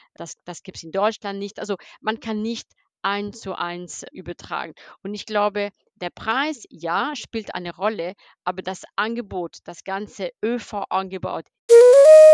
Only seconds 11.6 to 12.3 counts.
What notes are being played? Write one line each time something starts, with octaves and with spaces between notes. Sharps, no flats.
A#4
B4
C#5
D#5